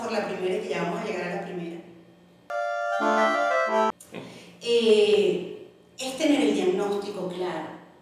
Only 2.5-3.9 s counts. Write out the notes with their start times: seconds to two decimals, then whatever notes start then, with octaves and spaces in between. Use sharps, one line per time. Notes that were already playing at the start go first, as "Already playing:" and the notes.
Already playing: D5 F5
2.92 G5
3.00 A3 D4 F4 D5 F5
3.17 E5 G5
3.34 D5 F5
3.50 C5 E5
3.67 A3 E4 G4
3.73 G5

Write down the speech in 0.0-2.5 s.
por la primera y que ya vamos a llegar a la primera,